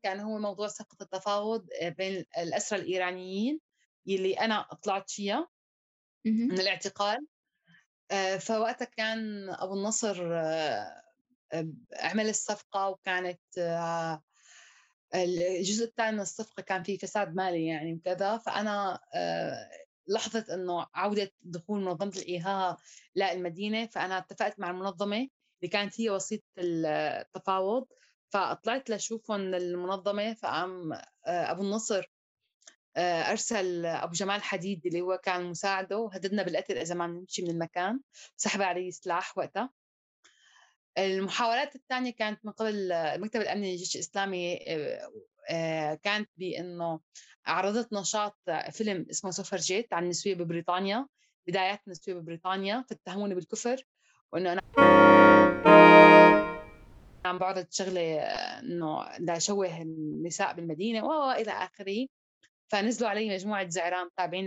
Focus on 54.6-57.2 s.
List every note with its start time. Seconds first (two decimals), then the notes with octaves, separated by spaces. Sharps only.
54.76 G#2 F3 C#4 A#4
55.64 F3 G#3 D#4 A#4